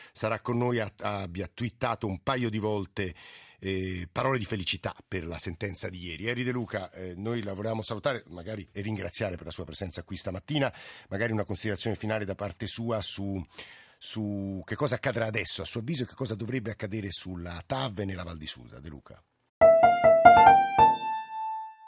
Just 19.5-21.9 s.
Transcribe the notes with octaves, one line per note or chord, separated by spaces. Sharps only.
E5
F5
E5
F5
A5
G5
A5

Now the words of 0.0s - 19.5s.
sarà con noi, ha, abbia twittato un paio di volte eh, parole di felicità per la sentenza di ieri. Eri De Luca, eh, noi la volevamo salutare magari, e ringraziare per la sua presenza qui stamattina, magari una considerazione finale da parte sua su su che cosa accadrà adesso, a suo avviso, che cosa dovrebbe accadere sulla TAV e nella Val di Susa, De Luca.